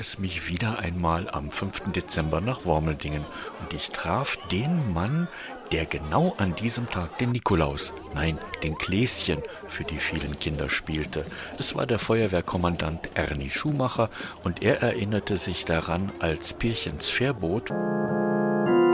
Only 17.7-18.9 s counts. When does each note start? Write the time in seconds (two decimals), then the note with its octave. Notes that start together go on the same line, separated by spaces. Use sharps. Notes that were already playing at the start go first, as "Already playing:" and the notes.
Already playing: D3 F3 G#3
18.08 D3 F3 G#3
18.66 F3 B3 F4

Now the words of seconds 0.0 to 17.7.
es mich wieder einmal am 5. Dezember nach Wormeldingen. Und ich traf den Mann, der genau an diesem Tag den Nikolaus, nein, den Gläschen für die vielen Kinder spielte. Es war der Feuerwehrkommandant Ernie Schumacher und er erinnerte sich daran, als Pirchens Fährboot